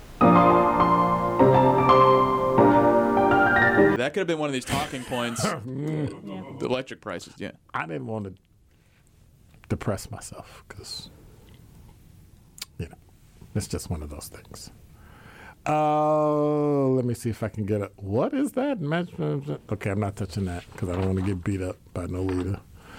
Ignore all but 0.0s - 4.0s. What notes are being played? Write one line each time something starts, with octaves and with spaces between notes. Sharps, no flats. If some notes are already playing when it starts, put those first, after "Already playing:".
A#2 F3 A#3 D4 D#6
C6
A5
C6
C3 G3 C4 A#5
A5
D6
C6
A#2 G3 A#3 D4 A#5
G5
F6
G6
A#6
A6
D#3 G3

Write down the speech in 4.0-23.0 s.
That could have been one of these talking points. the electric prices, yeah. I didn't want to depress myself because, you know, it's just one of those things. Uh, let me see if I can get it. What is that? Okay, I'm not touching that because I don't want to get beat up by Noleta.